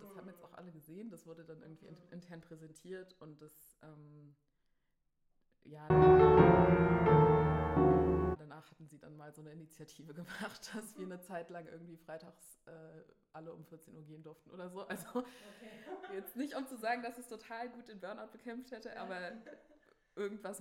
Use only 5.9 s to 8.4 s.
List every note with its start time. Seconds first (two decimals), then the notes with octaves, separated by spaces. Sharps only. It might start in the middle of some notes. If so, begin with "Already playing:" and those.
Already playing: F1 D#2 D#3 F#4
6.02 F#4
6.19 A4
6.37 A1 A2 F3 A#4
7.06 D#2 D#3 A4
7.76 D#2 C#3 F3 F#4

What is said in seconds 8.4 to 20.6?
danach hatten sie dann mal so eine Initiative gemacht, dass wir eine Zeit lang irgendwie freitags äh, alle um 14 Uhr gehen durften oder so. Also okay. jetzt nicht, um zu sagen, dass es total gut den Burnout bekämpft hätte, aber irgendwas